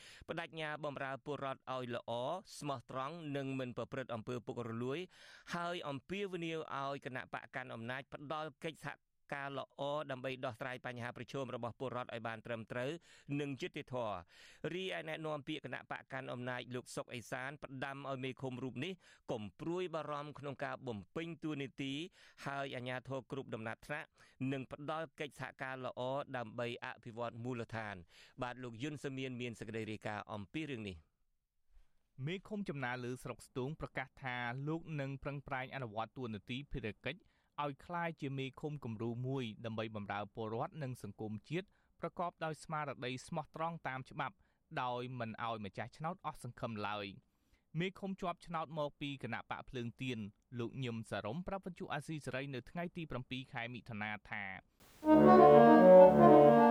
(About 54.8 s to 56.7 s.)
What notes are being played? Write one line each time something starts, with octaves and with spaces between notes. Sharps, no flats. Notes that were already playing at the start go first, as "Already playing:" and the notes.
D2 D#4
D3 F#4
F4
A#3
D#4
F#3
D2 D4
D3 F4
D#4
A#3
D4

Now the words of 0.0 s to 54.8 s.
បដិញ្ញាបំរើពលរដ្ឋឲ្យល្អស្មោះត្រង់និងមិនប្រព្រឹត្តអំពើពុករលួយហើយអំពាវនាវឲ្យគណៈបកកាន់អំណាចផ្ដាល់កិច្ចសហ ការល្អដើម្បីដោះស្រាយបញ្ហាប្រឈមរបស់ពលរដ្ឋឲ្យបានត្រឹមត្រូវនិងយុត្តិធម៌រីឯអ្នកនាំពាក្យគណៈបកកាន់អំណាចលោកសុកអេសានផ្ដាំឲ្យមេឃុំរូបនេះកុំព្រួយបារម្ភក្នុងការបំពេញតួនាទីហើយអាជ្ញាធរគ្រប់ដំណាក់ថ្នាក់នឹងផ្ដល់កិច្ចសហការល្អដើម្បីអភិវឌ្ឍមូលដ្ឋានបាទលោកយុនសមៀនមានសេចក្តីរាយការណ៍អំពីរឿងនេះមេឃុំចំណាលើស្រុកស្ទូងប្រកាសថាលោកនឹងប្រឹងប្រែងអនុវត្តតួនាទីភារកិច្ចឲ្យคล้ายជាមេឃុំគំរូមួយដើម្បីបម្រើពលរដ្ឋនិងសង្គមជាតិប្រកបដោយស្មារតីស្មោះត្រង់តាមច្បាប់ដោយមិនឲ្យម្ចាស់ឆ្នោតអស់សង្ឃឹមឡើយមេឃុំជាប់ឆ្នោតមកពីគណៈបកភ្លើងទៀន លោកញឹមសារំប្រាប់វិទ្យុអាស៊ីសេរីនៅថ្ងៃទី7ខែមិថុនាថា